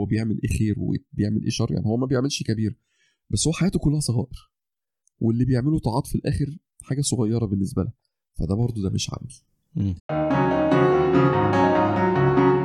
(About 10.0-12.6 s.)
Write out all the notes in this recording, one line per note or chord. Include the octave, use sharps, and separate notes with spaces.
D#2 D#4
C#3 F#3 C#4
D#2 D#4
C#3 F3 F#4
D#2
C#3 F3
G#2
F#3 C#4
D#4
G#2 F4
F#3
C#2 F#4
C#3 F#3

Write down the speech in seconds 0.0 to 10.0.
بيعمل إيه خير وبيعمل إيه شر. يعني هو ما بيعملش كبير. بس هو حياته كلها صغائر. واللي بيعمله طاعات في الآخر حاجة صغيرة بالنسبة له فده برضه ده مش عدل.